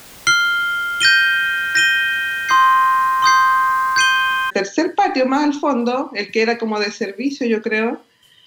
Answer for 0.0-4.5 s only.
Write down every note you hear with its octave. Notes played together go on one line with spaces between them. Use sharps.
F6 C7 G7
G6 A#6 D#7 G7
G6 A#6 D#7 G7
C6 D#6 G6 C7
C6 D#6 G6 C7
G6 C7 D#7 G7